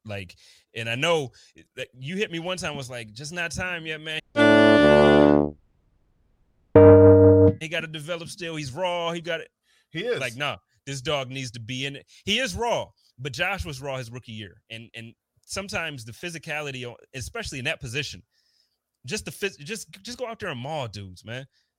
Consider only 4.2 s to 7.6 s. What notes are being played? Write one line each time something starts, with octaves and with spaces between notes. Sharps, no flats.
A2 D4
D2
G2 D4 A#4 D#5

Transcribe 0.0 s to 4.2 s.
Like, and I know that you hit me one time was like, just not time yet, man.